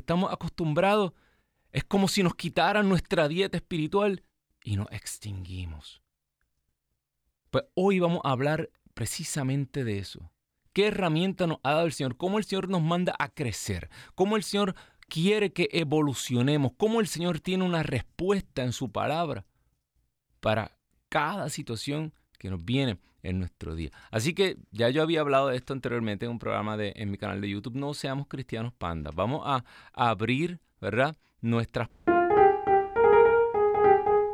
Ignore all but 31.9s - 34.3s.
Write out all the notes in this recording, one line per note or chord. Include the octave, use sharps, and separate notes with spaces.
F4
G#4
G4
G4
A#4
G#4
A#4
A#4
G#4
G#4
G4
G#4